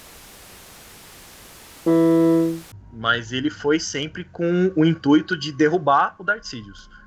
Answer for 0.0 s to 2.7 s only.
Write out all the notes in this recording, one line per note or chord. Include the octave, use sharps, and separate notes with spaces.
E3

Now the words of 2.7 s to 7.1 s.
mas ele foi sempre com o intuito de derrubar o Darth Sidious,